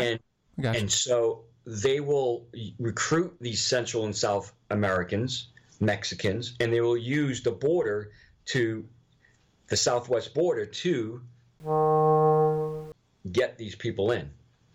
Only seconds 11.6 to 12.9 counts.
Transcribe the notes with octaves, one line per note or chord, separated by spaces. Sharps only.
D#3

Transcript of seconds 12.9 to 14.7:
get these people in.